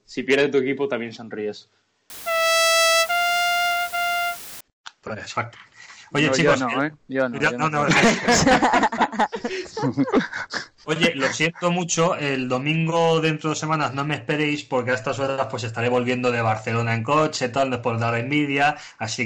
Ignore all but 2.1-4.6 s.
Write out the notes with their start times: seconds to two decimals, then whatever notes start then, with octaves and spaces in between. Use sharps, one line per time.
2.28 E5
3.10 F5
3.93 F5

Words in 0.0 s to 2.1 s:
Si pierde tu equipo también sonríes.